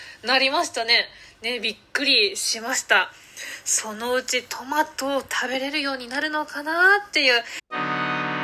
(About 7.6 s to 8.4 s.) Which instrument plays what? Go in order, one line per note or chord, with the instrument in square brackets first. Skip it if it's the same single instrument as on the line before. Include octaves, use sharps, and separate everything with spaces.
[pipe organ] D3 F#3 B3 D#4 D#5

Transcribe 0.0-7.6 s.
なりましたねねびっくりしましたそのうちトマトを食べれるようになるのかなっていう